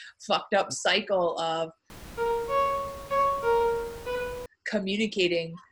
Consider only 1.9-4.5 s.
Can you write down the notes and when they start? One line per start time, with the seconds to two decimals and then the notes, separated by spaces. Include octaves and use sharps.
2.17 A#4
2.48 C#5
3.11 C#5
3.43 A#4
4.06 B4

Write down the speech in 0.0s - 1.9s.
fucked up cycle of